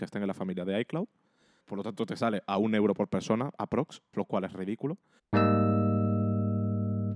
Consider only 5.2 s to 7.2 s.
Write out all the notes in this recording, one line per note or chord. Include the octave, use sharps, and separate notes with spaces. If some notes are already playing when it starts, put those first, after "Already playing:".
G#2 G3 A#3 D#5 E6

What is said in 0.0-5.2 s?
estén en la familia de iCloud. Por lo tanto, te sale a un euro por persona, aprox, lo cual es ridículo.